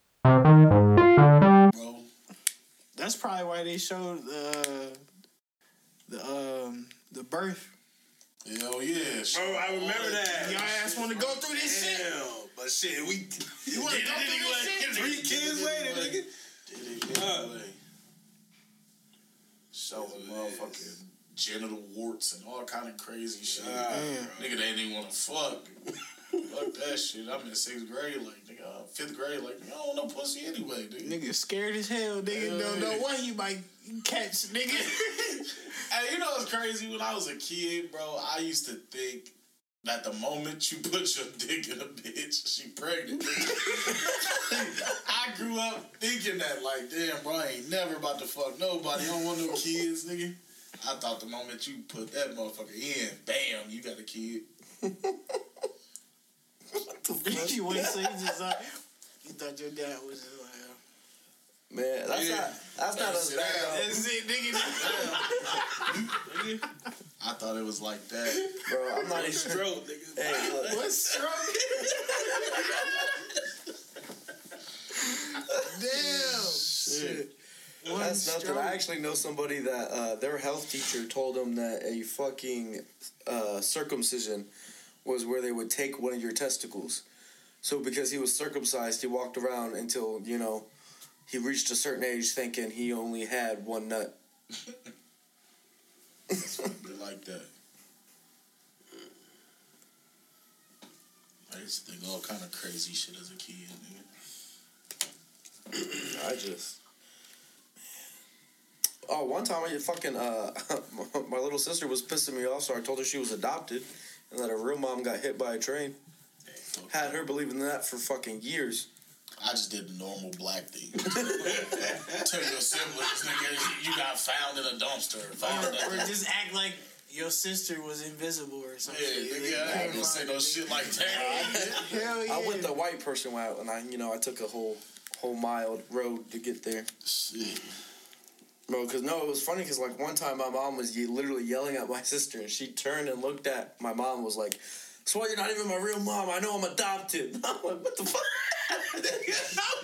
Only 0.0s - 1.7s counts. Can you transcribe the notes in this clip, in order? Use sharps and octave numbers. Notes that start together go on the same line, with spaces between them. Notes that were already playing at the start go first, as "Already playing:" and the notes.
C3
D#3
G#2
F4
D3
G3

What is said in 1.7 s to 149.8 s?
bro. That's probably why they showed uh, the um the birth. Hell yeah. Bro, I remember that. Y'all ass want to go through this shit? Damn, but shit, we You want to go through this shit? Three kids later, nigga. Did. Showing motherfucking genital warts and all kind of crazy shit. Damn. Nigga, they didn't want to fuck. fuck that shit. I'm in sixth grade, like nigga, uh, fifth grade, like nigga, I don't want no pussy anyway, nigga. Nigga scared as hell. Nigga Hell don't know what he might catch. Nigga. Hey, you know what's crazy? When I was a kid, bro, I used to think that the moment you put your dick in a bitch, she pregnant. I grew up thinking that, like, damn, bro, I ain't never about to fuck nobody. I don't want no kids, nigga. I thought the moment you put that motherfucker in, bam, you got a kid. you wouldn't you just like you thought your dad was just like. Man, that's Yeah. not that's not as Sit bad. down. That's it, nigga. I thought it was like that. Bro, I'm not even. Stroke, nigga. Hey, look. What's stroke? Damn. Shit. What? that's nothing. stroke. I actually know somebody that uh, their health teacher told them that a fucking uh, circumcision was where they would take one of your testicles. So because he was circumcised, he walked around until you know he reached a certain age, thinking he only had one nut. They like that. I used to think all kind of crazy shit as a kid. I just. Oh, one time I fucking uh, my little sister was pissing me off, so I told her she was adopted, and that her real mom got hit by a train. Hey, Had her believing that for fucking years. I just did the normal black thing. Tell your siblings, nigga, you got found in a dumpster. Found Or, or just act like your sister was invisible or something. yeah, nigga, I ain't gonna say no shit like that. Hell yeah. I went the white person route, and I, you know, I took a whole, whole mile road to get there. Shit. Bro, because no, it was funny because like one time my mom was ye- literally yelling at my sister, and she turned and looked at my mom, and was like, "So you're not even my real mom? I know I'm adopted." I'm like, "What the fuck?" I